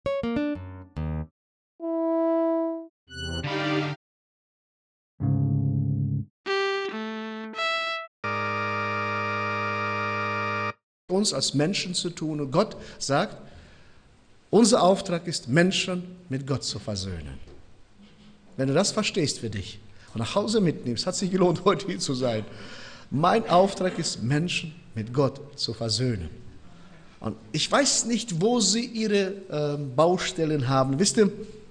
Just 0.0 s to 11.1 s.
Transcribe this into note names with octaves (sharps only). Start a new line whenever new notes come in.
C#5
A#3
D4
F#2
D#2
E4
E2 C3 F#6
D3 D#4 G4 D5 F5 B5
D2 G#2 C#3
G4
A3
E5
G#2 A#4 D5 D6 D#6 F6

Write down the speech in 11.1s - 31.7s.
uns als Menschen zu tun und Gott sagt, unser Auftrag ist, Menschen mit Gott zu versöhnen. Wenn du das verstehst für dich und nach Hause mitnimmst, hat sich gelohnt, heute hier zu sein. Mein Auftrag ist, Menschen mit Gott zu versöhnen. Und ich weiß nicht, wo sie ihre äh, Baustellen haben. Wisst ihr,